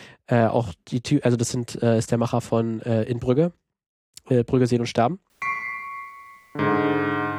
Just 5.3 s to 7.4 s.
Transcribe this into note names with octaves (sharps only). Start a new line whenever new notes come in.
C#6 B6 C7 D7
G#2 D3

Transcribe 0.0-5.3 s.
Äh, auch die, also das sind, äh, ist der Macher von äh, In Brügge, äh, Brügge sehen und sterben.